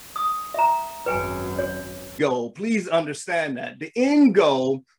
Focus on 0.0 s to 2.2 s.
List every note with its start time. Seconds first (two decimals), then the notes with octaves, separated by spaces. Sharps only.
0.16 D#6
0.54 E5 A#5
1.06 G#1 F#2 B4 G5 G#5
1.59 C#5